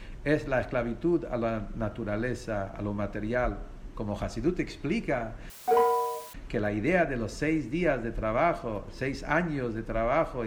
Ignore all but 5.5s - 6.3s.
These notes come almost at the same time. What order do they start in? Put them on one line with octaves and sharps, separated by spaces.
F#5 A#4 D#5 B5